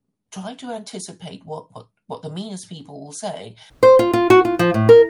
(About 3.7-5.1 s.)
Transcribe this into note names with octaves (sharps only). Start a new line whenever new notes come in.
C5
F4
F4
F#4
F4
F3
A2
A#4